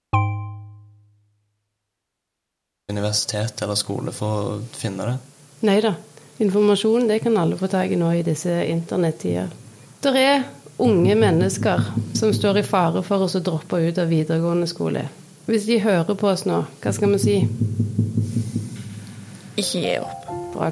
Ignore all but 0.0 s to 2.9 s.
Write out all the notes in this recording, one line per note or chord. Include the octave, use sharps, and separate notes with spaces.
G#2 G5 C6 D7